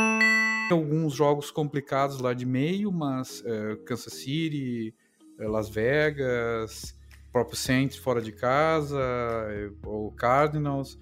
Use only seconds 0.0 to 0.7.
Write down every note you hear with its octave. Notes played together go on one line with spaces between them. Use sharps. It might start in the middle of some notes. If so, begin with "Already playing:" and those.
Already playing: A3 E7
B6